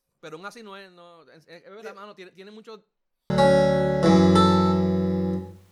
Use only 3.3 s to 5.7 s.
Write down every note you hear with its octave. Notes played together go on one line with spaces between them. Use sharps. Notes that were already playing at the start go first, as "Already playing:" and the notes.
Already playing: D2 D3 F#3
C#4
F#2 E3
A4